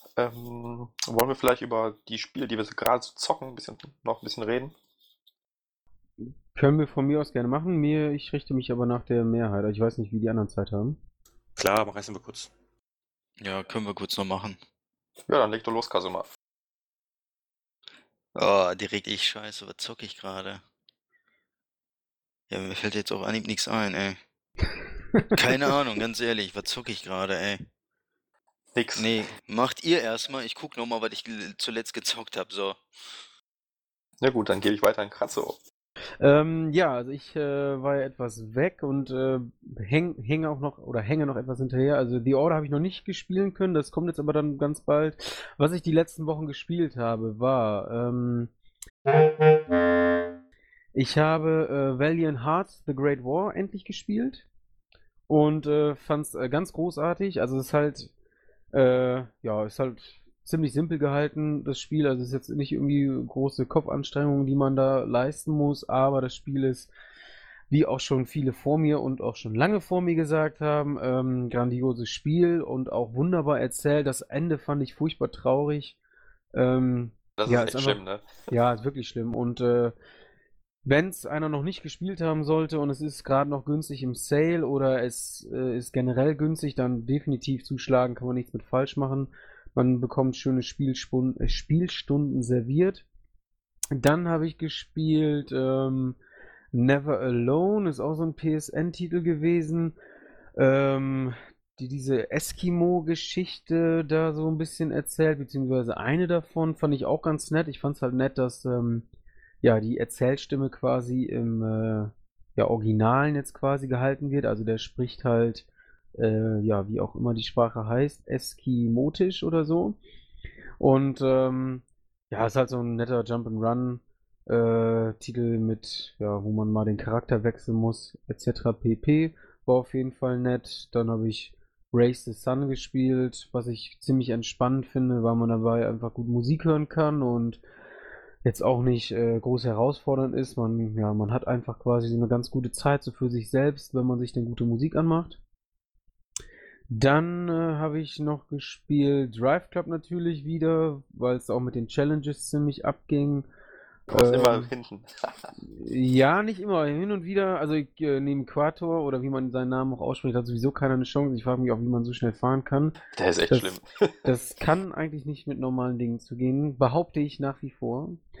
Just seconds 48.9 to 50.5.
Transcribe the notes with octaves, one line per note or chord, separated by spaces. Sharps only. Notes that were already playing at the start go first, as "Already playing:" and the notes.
C#3
D#3
D#3
F2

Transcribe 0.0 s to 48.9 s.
Ähm, wollen wir vielleicht über die Spiele, die wir so gerade so zocken, ein bisschen, noch ein bisschen reden? Können wir von mir aus gerne machen. Mir, ich richte mich aber nach der Mehrheit. Ich weiß nicht, wie die anderen Zeit haben. Klar, aber reißen wir kurz. Ja, können wir kurz noch machen. Ja, dann leg doch los, Kasuma. Oh, direkt ich scheiße, was zocke ich gerade? Ja, mir fällt jetzt auf Anhieb nichts ein, ey. Keine Ahnung, ganz ehrlich, was zocke ich gerade, ey? Nix. Nee, macht ihr erstmal, ich guck nochmal, was ich zuletzt gezockt habe, so. Ja gut, dann gehe ich weiter in Kratzo. Ähm, ja, also ich äh, war ja etwas weg und äh, häng, hänge auch noch oder hänge noch etwas hinterher. Also The Order habe ich noch nicht gespielen können, das kommt jetzt aber dann ganz bald. Was ich die letzten Wochen gespielt habe, war, ähm,